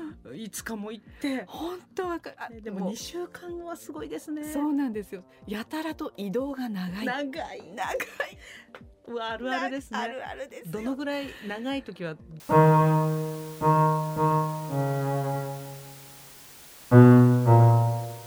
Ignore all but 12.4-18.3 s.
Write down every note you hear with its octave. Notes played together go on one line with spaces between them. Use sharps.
D#3
D#3
D#3
C#3
B2
A#2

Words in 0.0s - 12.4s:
5日も行って。本当わかる。でも2週間はすごいですね。そうなんですよ。やたらと移動が長い。長い長い。あるあるですね。あるあるですどのぐらい長い時は